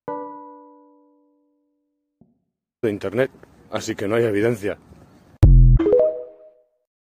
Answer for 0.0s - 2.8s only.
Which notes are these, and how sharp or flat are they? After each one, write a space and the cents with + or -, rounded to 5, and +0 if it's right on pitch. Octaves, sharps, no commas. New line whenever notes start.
D4 +0 B4 -15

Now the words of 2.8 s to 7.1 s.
de Internet, así que no hay evidencia.